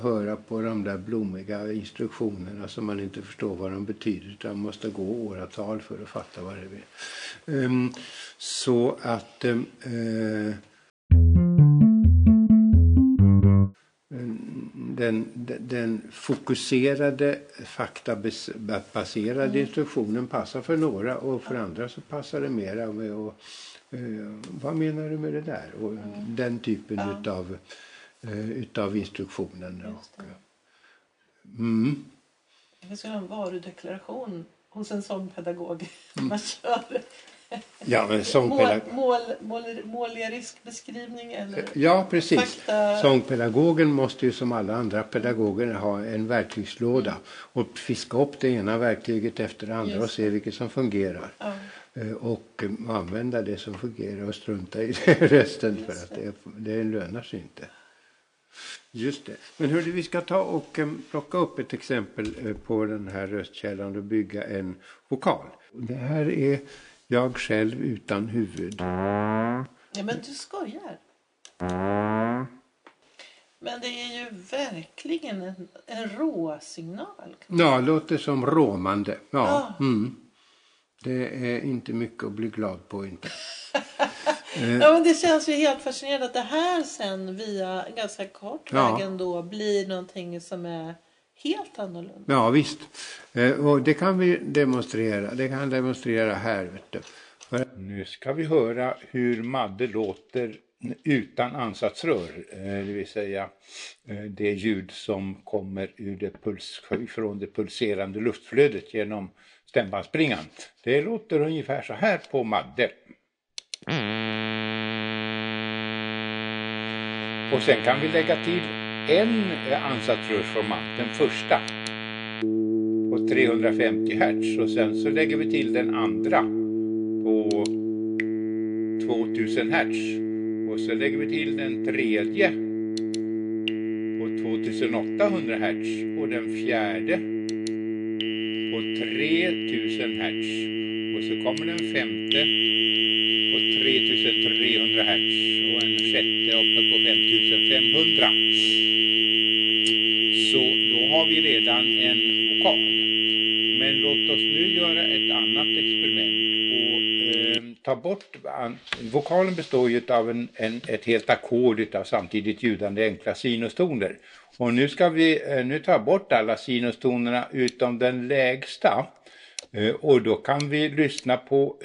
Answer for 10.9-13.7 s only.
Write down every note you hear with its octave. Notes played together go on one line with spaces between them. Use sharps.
E2
F3
D3
A3
E2
A3
A3
E2
C4
G2
G2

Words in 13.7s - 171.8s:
den, den, fokuserade faktabaserade Mm. instruktionen passar för några och för andra så passar det mera med att eh, vad menar du med det där? Och den typen Mm. Ja. utav, eh, utav instruktionen. Och, mm. Det finns ju en varudeklaration hos en sångpedagog. Mm. Man kör Ja, men sångpedag- mål, mål, målerisk beskrivning eller Ja, precis. fakta. Sångpedagogen måste ju som alla andra pedagoger ha en verktygslåda och fiska upp det ena verktyget efter det andra Just och se vilket som fungerar. Ja, Eh, Och eh, använda det som fungerar och strunta i resten för att det, det lönar sig inte. Just det. Men hörde, vi ska ta och eh, plocka upp ett exempel på den här röstkällan och bygga en vokal. Det här är jag själv utan huvud. ja men du skojar. Men det är ju verkligen en, en råsignal. Ja, låter som råmande. Ja, Ja. Mm. Det är inte mycket att bli glad på inte. Ja men det känns ju helt fascinerande att det här sen via ganska kort Ja. väg ändå blir någonting som är helt annorlunda. Ja, visst. Eh, Och det kan vi demonstrera. Det kan demonstrera här. Vet du. För nu ska vi höra hur Madde låter utan ansatsrör. eh, Det vill säga eh, det ljud som kommer ur det puls, från det pulserande luftflödet genom stämbandsspringan. Det låter ungefär så här på Madde. Och sen kan vi lägga till en ansatsrörsformat, den första. På 350 Hz och sen så lägger vi till den andra. På 2000 Hz och så lägger vi till den tredje. På 2800 Hz och den fjärde. På 3000 Hz och så kommer den femte. Ta bort, vokalen består ju av en, en, ett helt ackord utav samtidigt ljudande enkla sinustoner. Och nu ska vi eh, nu ta bort alla sinustonerna utom den lägsta. Eh, och då kan vi lyssna på